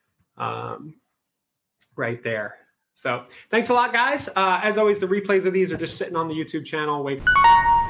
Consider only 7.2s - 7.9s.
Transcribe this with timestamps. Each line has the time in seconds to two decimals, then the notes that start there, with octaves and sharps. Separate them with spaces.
7.27 F#6
7.36 C#6
7.44 A#5